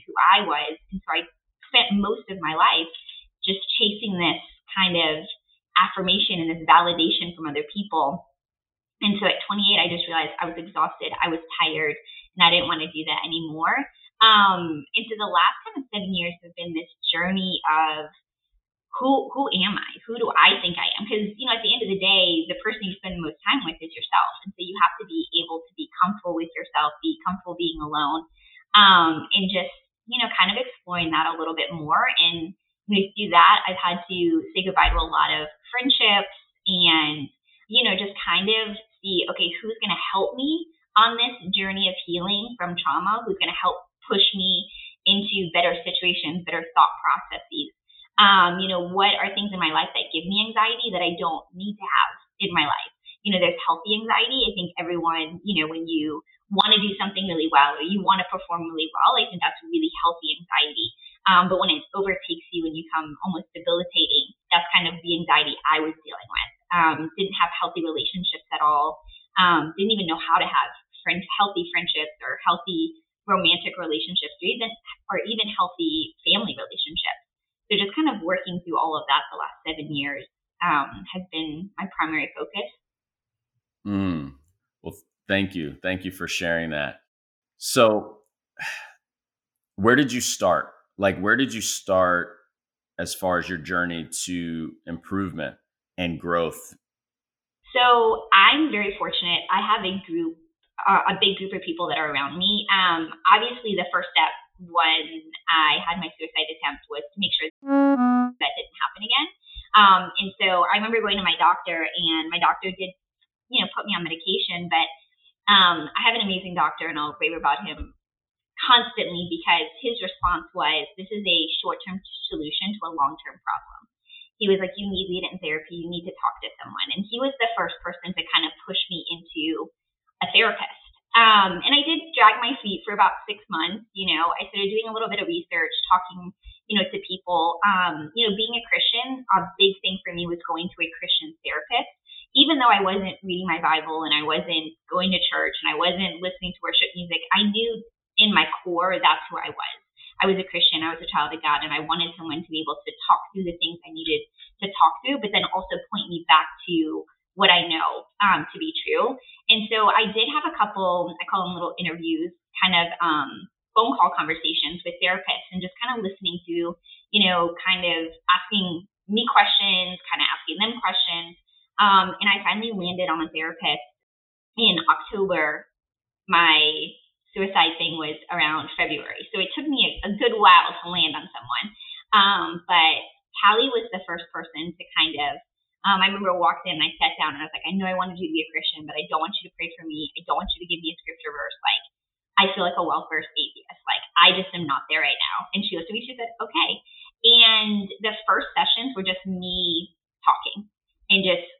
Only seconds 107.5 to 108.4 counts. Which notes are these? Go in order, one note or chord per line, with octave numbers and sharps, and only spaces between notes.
C#4
B3